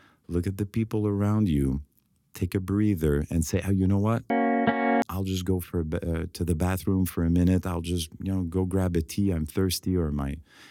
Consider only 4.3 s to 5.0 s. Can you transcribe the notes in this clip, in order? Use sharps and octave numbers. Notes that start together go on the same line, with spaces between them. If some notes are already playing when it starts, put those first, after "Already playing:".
Already playing: A#3 C#4 F#4
A#3 C#4 F#4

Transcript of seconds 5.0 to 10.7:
I'll just go for uh, to the bathroom for a minute. I'll just you know go grab a tea. I'm thirsty, or my